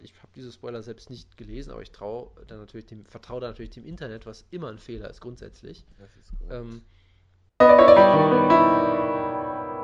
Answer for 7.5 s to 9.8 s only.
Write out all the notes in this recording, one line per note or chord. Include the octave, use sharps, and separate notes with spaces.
B3 D#5
D5
E4 C#5
D5
G3
D#3
B3
E4